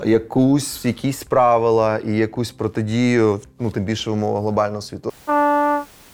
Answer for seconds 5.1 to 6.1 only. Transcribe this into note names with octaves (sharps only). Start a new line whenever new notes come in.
D4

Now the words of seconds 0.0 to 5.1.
Якусь, якісь правила і якусь протидію, ну тим більше в умовах глобального світу.